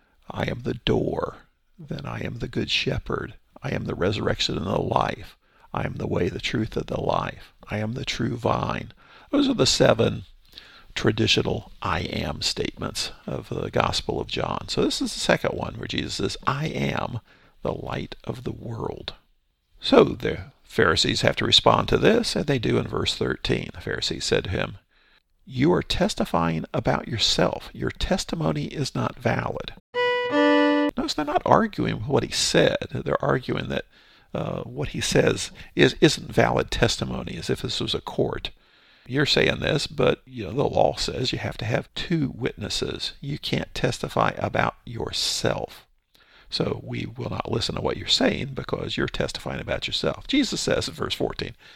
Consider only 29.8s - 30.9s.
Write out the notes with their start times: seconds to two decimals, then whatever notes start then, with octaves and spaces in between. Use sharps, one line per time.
29.96 B4
30.31 D4 B4